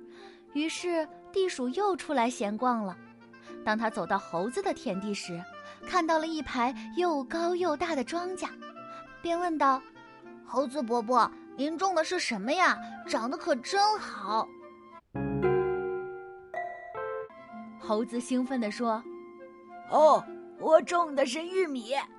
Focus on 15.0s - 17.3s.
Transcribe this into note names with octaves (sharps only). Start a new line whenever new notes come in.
C2 C#3 G#5
F#4 A#4 F#5 G5 F6
E5 F5
A4 C5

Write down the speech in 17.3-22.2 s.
猴子兴奋地说：“哦，我种的是玉米。”